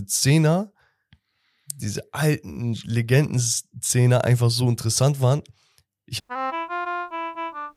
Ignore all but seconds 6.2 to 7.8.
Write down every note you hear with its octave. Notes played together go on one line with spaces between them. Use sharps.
B3
C4
E4
F4
F4
E4
E4
D4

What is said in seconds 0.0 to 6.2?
Zehner, diese alten Legenden-Zehner einfach so interessant waren. Ich